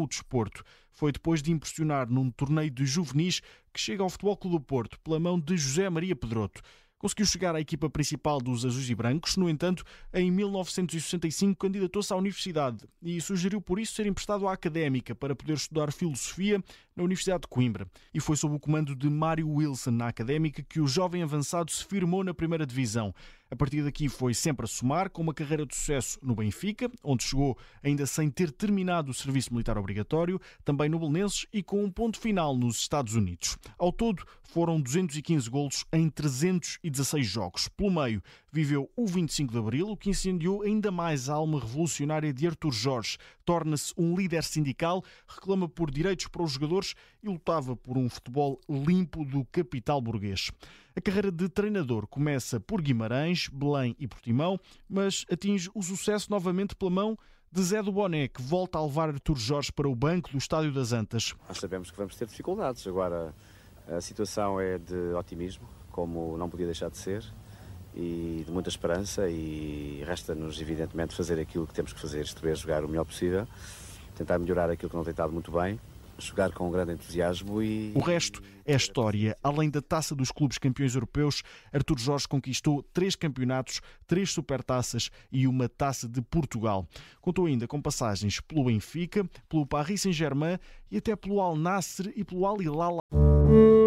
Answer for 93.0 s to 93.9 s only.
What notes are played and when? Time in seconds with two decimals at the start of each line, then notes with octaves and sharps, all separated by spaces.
93.13 D2
93.48 A3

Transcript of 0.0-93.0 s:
o desporto. Foi depois de impressionar num torneio de juvenis que chega ao Futebol Clube do Porto, pela mão de José Maria Pedroto. Conseguiu chegar à equipa principal dos Azuis e Brancos, no entanto, em 1965 candidatou-se à universidade e sugeriu por isso ser emprestado à académica para poder estudar filosofia na Universidade de Coimbra. E foi sob o comando de Mário Wilson na académica que o jovem avançado se firmou na primeira divisão. A partir daqui foi sempre a somar, com uma carreira de sucesso no Benfica, onde chegou ainda sem ter terminado o serviço militar obrigatório, também no Belenenses e com um ponto final nos Estados Unidos. Ao todo, foram 215 golos em 316 jogos. Pelo meio, viveu o 25 de Abril, o que incendiou ainda mais a alma revolucionária de Artur Jorge. Torna-se um líder sindical, reclama por direitos para os jogadores e lutava por um futebol limpo do capital burguês. A carreira de treinador começa por Guimarães, Belém e Portimão, mas atinge o sucesso novamente pela mão de Zé do Boné, que volta a levar Artur Jorge para o banco do Estádio das Antas. Nós sabemos que vamos ter dificuldades, agora a situação é de otimismo, como não podia deixar de ser, e de muita esperança e resta-nos evidentemente fazer aquilo que temos que fazer, isto é jogar o melhor possível, tentar melhorar aquilo que não tem estado muito bem jogar com um grande entusiasmo e. O resto é história. Além da taça dos clubes campeões europeus, Artur Jorge conquistou três campeonatos, três supertaças e uma taça de Portugal. Contou ainda com passagens pelo Benfica, pelo Paris Saint-Germain e até pelo Al Nasser e pelo Al Hilal